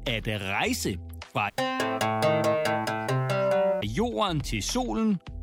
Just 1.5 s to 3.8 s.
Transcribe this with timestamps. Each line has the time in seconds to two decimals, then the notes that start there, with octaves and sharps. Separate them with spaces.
1.58 C4
1.80 A2
2.01 A2
2.22 D#3
2.44 D#3
2.65 A2
2.87 A2
3.09 C3
3.30 G3
3.51 F#3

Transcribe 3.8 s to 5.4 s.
jorden til solen